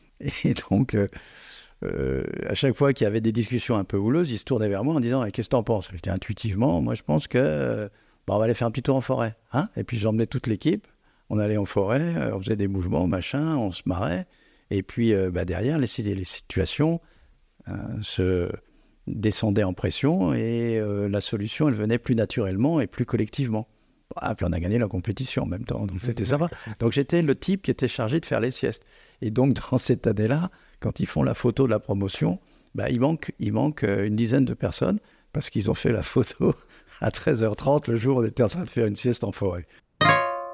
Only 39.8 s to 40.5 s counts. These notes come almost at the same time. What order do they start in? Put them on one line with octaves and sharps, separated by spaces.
D#5 F4 C#5